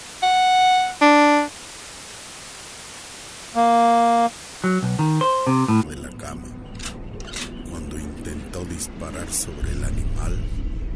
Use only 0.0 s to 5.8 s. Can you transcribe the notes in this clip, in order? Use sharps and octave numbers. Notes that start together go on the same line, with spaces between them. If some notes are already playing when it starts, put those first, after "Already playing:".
F#5
D4
A#3
F#3
B1
D#3
C5
C3
A2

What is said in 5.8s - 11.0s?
de la cama. Cuando intentó disparar sobre el animal,